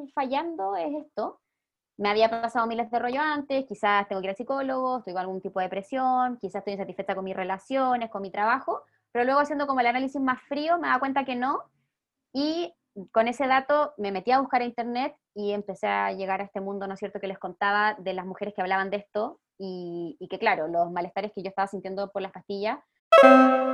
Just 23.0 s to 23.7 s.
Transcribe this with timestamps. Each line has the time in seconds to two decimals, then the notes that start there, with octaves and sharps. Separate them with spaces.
23.13 E5
23.18 C#5
23.23 C4